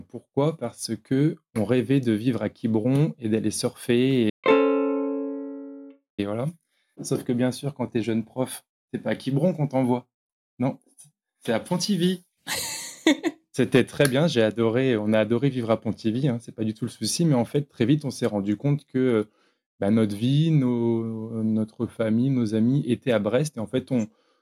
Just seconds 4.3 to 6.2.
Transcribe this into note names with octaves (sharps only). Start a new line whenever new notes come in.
C#4 A4 C5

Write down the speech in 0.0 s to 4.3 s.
Pourquoi? Parce que on rêvait de vivre à Quiberon et d'aller surfer.